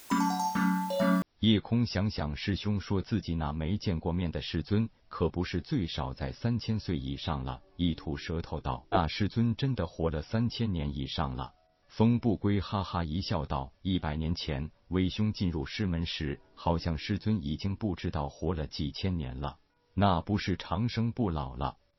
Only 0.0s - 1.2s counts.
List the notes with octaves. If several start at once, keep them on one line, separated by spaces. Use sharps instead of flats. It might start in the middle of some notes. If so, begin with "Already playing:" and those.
F#3 A3 C#4 B5
A5
F#5
A5
F#3 A3 C#4
C#5
F#3 A3 C#4 E5